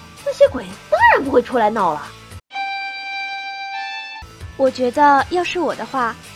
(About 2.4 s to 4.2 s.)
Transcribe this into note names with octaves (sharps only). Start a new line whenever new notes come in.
G5
A5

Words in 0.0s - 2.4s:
那些鬼当然不会出来闹了。